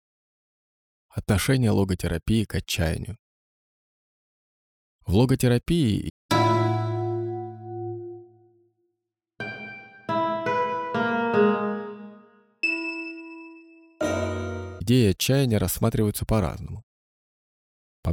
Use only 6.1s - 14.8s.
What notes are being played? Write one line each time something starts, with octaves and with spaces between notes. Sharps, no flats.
A2 E4 F4 F#5
G5
E4
B4
A#3
G#3
E4 E7
F#2 A#3 D#4 E4 A#4 B4 F6